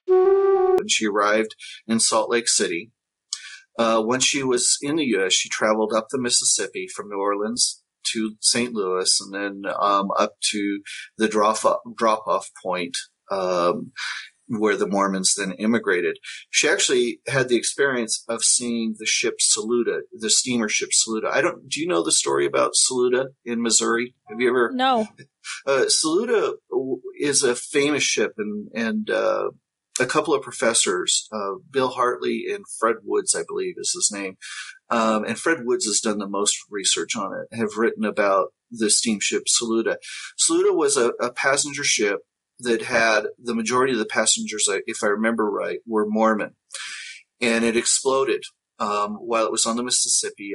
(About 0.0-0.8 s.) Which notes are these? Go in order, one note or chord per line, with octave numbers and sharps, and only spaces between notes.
F#4
G4
F#4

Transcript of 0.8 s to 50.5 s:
and she arrived in Salt Lake City. Uh, when she was in the U.S., she traveled up the Mississippi from New Orleans to St. Louis, and then um, up to the drop off, drop off point um, where the Mormons then immigrated. She actually had the experience of seeing the ship Saluda, the steamer ship Saluda. I don't. Do you know the story about Saluda in Missouri? Have you ever? No. Uh, Saluda is a famous ship, and and uh, a couple of professors, uh, Bill Hartley and Fred Woods, I believe is his name, um, and Fred Woods has done the most research on it. Have written about the steamship Saluda. Saluda was a, a passenger ship that had the majority of the passengers, if I remember right, were Mormon, and it exploded um, while it was on the Mississippi